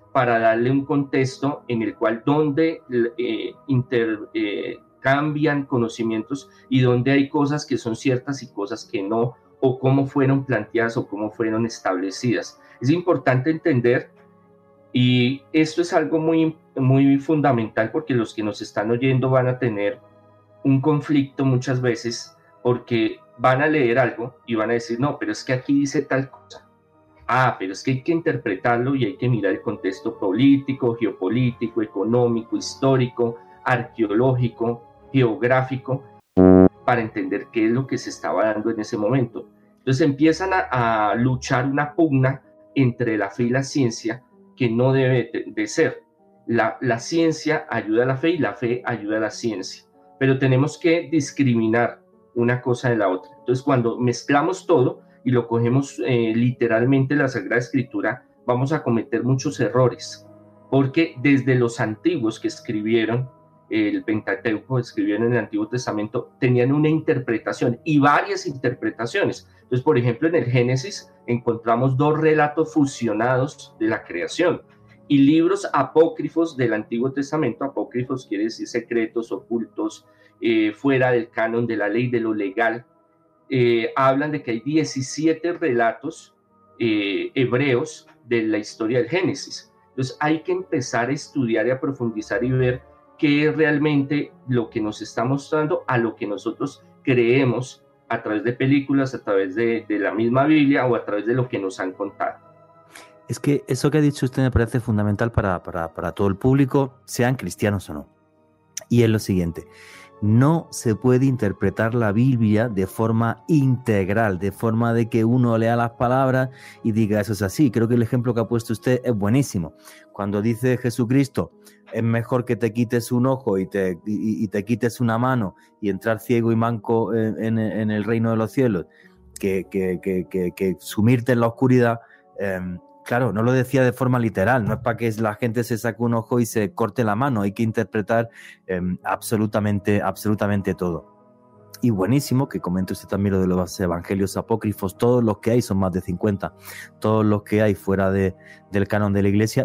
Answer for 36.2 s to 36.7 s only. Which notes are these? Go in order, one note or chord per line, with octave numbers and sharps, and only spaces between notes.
F#2